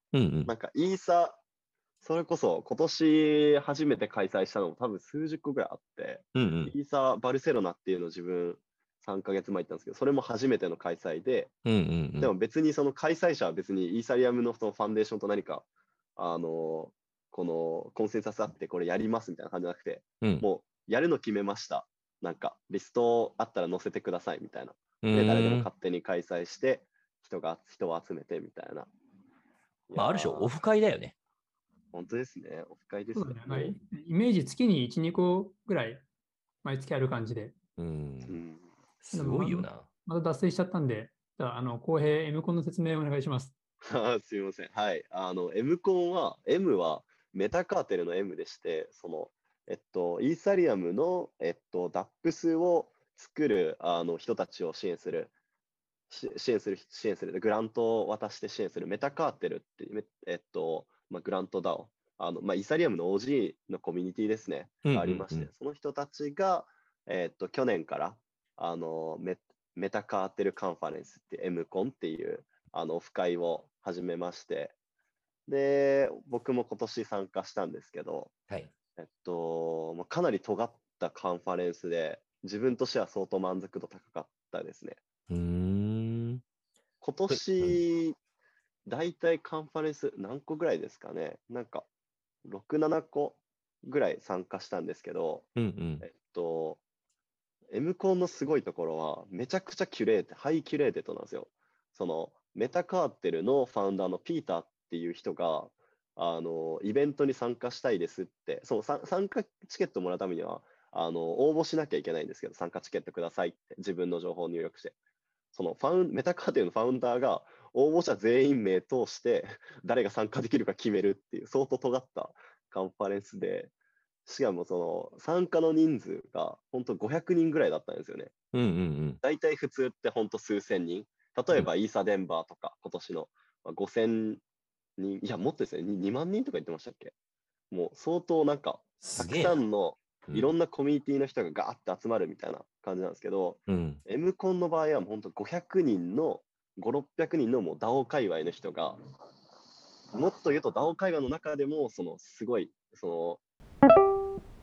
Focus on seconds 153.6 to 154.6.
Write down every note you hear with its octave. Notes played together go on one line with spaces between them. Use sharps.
C#4
E5
G4